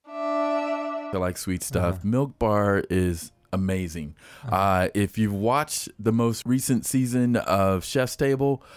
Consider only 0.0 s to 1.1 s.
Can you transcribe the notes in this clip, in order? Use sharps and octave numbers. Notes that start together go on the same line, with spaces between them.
D4 E5